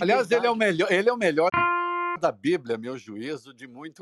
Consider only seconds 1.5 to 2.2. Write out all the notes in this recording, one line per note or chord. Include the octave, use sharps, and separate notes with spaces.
F4